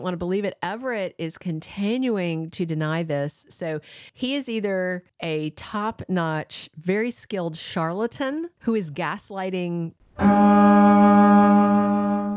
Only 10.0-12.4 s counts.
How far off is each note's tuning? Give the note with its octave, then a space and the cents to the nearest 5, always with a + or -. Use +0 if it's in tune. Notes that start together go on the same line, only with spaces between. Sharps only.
G#3 -25 D4 +35